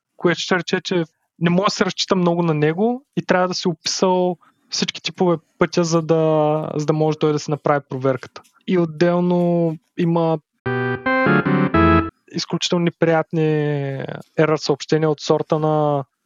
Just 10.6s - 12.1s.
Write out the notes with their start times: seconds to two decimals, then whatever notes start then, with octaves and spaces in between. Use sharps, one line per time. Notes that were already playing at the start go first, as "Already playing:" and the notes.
10.66 B2 G4
11.06 C4 C5 G5
11.26 D3 F#3 A3 F4 G#4
11.46 D3 F#3 G3 C4
11.74 F2 E3 A3 E4 G#4 E5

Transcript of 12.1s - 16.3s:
изключително неприятни error съобщения от сорта на